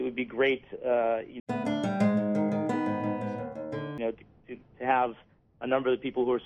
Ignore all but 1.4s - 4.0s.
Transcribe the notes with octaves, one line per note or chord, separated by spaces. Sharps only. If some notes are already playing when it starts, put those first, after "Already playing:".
D2 B3
D2 D4
D2 G3
G#2 G#3
G#2
D#3
D#3
D#3 B3
G#2
G#2
G#2
D#2
D#2
D3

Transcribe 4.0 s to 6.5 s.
know, to, to, to have a number of the people who are